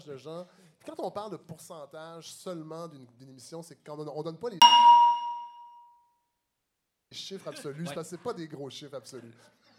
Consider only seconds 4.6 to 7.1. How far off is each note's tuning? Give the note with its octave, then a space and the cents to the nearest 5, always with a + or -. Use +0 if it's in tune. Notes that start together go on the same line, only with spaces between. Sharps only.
A#5 +40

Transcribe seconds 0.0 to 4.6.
de gens. Puis quand on parle de pourcentage seulement d'une émission, c'est qu'on ne donne pas les